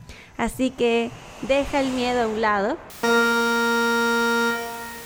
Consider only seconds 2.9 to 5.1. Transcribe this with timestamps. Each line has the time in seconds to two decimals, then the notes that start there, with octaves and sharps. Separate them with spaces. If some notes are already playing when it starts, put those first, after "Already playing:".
3.03 A#3 A#4 A#6